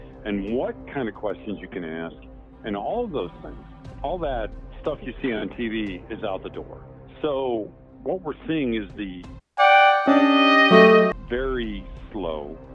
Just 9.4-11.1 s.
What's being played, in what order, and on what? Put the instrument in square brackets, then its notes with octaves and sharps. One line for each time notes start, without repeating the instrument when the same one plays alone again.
[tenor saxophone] D5 [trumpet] F#5 [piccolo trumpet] G5
[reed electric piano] C#4 [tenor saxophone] D4 [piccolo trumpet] G4 [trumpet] D#5
[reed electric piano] F#3 [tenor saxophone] A3